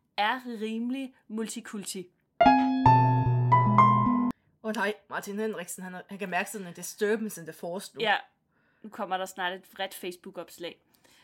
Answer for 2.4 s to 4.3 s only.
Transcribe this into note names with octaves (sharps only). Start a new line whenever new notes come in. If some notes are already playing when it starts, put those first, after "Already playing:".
F5
C4 G#5
B2 A5
B2
B5
G#3
C6
B3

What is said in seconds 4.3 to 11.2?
Åh oh, nej, Martin Henriksen, han, han kan mærke sådan en disturbance in the force nu. Ja, nu kommer der snart et vredt Facebook-opslag.